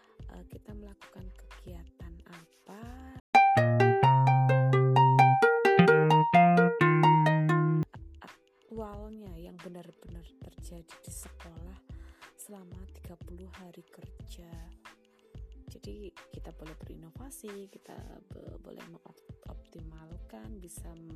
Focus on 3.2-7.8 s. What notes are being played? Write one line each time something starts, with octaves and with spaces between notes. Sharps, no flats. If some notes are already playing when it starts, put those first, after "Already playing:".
G5
A#2 D#5
G4
C3 A#5
G5
C5
G4
A#5
G5
A#4
G4
F3
D#3 A#4
A#5
F3 F5
A#4
D#3 F4
A#5
D#5
F4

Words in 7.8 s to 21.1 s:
aktualnya yang benar-benar terjadi di sekolah selama 30 hari kerja jadi kita boleh berinovasi kita be boleh mengoptimalkan bisa